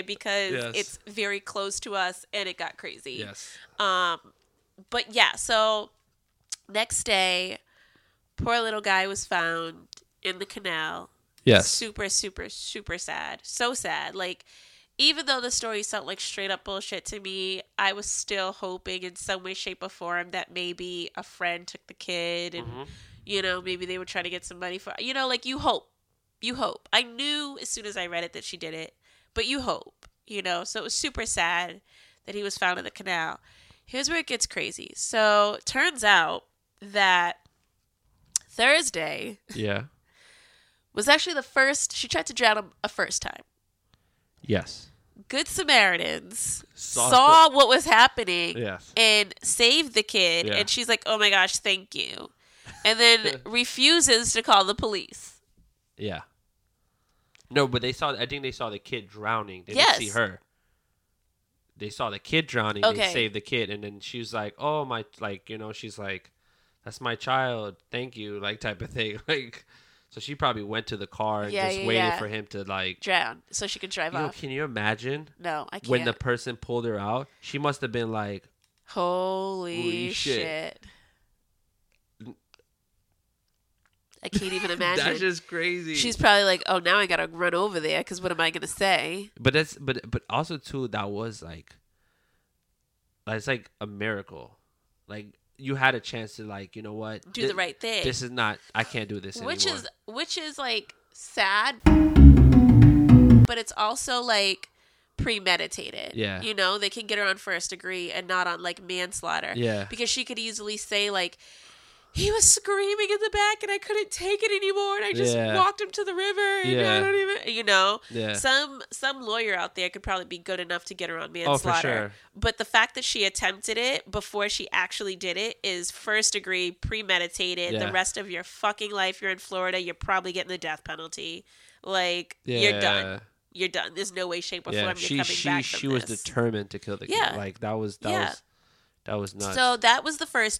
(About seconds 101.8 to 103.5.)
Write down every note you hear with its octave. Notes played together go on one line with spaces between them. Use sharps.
D#4
C#2
C2
B3
A#1
D3
B1
A#2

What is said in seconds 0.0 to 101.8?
because Yes. it's very close to us and it got crazy. Yes. Um, but yeah, so next day, poor little guy was found in the canal. Yes. Super, super, super sad. So sad. Like, even though the story sounded like straight up bullshit to me, I was still hoping in some way, shape, or form that maybe a friend took the kid and, Mhm. you know, maybe they were trying to get some money for, you know, like you hope. You hope. I knew as soon as I read it that she did it, but you hope, you know. So it was super sad that he was found in the canal. Here's where it gets crazy. So turns out that Thursday Yeah. was actually the first she tried to drown him a first time. Yes. Good Samaritans Saw saw, what was happening Yes. and saved the kid Yeah. and she's like, "Oh my gosh, thank you." And then refuses to call the police. Yeah. No, but they saw. I think they saw the kid drowning. They Yes. didn't see her. They saw the kid drowning. They saved the kid, and then she was like, "Oh my!" Like you know, she's like, "That's my child. Thank you." Like type of thing. Like, so she probably went to the car and Yeah, just yeah, waited yeah. for him to like. Drown so she could drive You know, off. can you imagine no, I can't. when the person pulled her out? She must have been like, Holy, Holy shit. shit. I can't even imagine. "That's just crazy." She's probably like, "Oh, now I gotta run over there because what am I gonna say?" But that's but but also too that was like that's like a miracle. Like you had a chance to like, you know what? Do Thi- the right thing, This is not I can't do this which anymore. is which is like sad,